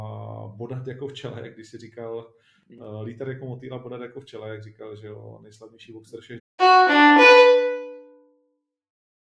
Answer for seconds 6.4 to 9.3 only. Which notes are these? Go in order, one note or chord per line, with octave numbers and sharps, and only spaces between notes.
F#4
D4
B4